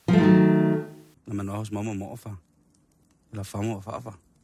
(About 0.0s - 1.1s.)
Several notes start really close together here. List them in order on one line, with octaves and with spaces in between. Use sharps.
F3 A3 D#3 F#3